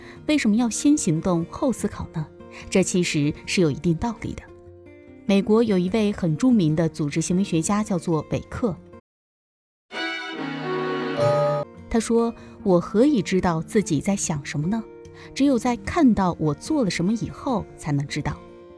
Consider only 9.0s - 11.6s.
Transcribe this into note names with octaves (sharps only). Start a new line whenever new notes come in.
E4 G4 F#5
D#3 B3 C#4
F#4
D2 G#4 D5